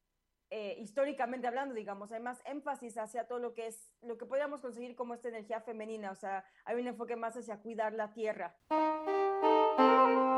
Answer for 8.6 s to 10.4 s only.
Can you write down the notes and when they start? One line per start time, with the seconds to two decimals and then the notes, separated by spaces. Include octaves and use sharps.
8.71 D#4
9.07 G4
9.43 D#4 A4
9.78 C4 A4
9.88 A#4
9.97 C5
10.05 A#4
10.15 C4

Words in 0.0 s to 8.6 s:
eh, históricamente hablando, digamos, hay más énfasis hacia todo lo que es, lo que podríamos conseguir como esta energía femenina, o sea, hay un enfoque más hacia cuidar la tierra,